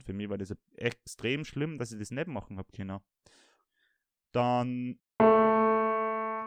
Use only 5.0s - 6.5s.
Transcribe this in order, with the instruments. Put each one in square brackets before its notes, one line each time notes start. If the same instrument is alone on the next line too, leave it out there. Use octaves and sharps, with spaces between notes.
[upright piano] A3